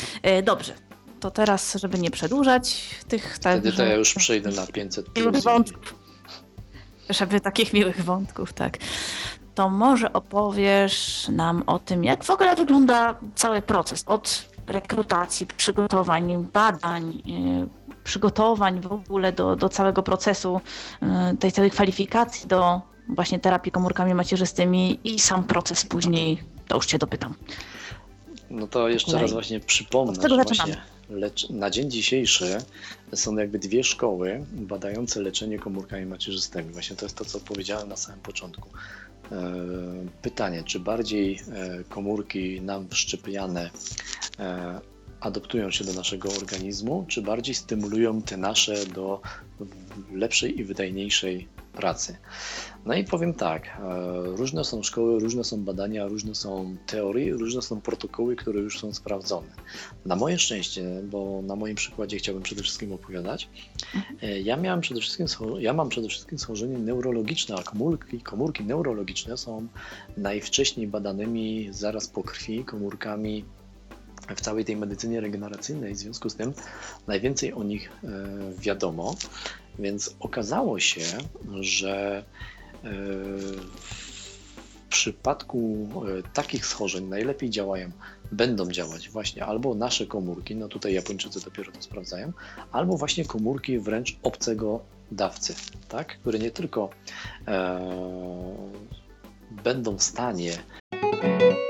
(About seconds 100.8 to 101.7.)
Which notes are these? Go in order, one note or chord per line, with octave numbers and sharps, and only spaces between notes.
F#4
G#4
A4
C#3 F#3 A3 C#4 B4
B4
C#5